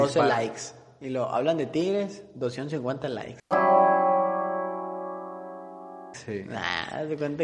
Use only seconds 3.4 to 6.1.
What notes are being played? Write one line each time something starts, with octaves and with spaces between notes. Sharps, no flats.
F#3 G3 C#4 E4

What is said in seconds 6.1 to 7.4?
Sí. Nah, se cuenta